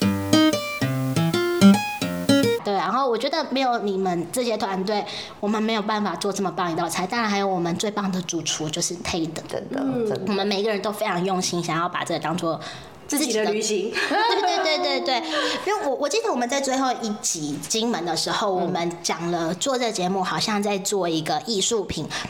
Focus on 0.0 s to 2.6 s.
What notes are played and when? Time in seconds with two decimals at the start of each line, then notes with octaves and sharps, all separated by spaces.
0.02 G2
0.33 D#4
0.53 D5
0.81 C3
1.16 E3
1.34 F4
1.61 G3
1.74 G#5
2.02 F2
2.29 C#4
2.43 A#4